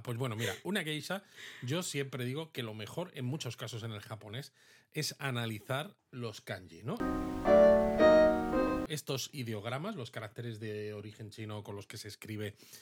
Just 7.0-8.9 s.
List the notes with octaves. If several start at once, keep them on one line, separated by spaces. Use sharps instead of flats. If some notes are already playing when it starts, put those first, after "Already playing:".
Already playing: F#3 C4 D#4
A2 F#3 A3 D4 F#4 D5
F#3 A#3 D#4 F#4 D#5
F#3 C4 D#4 C5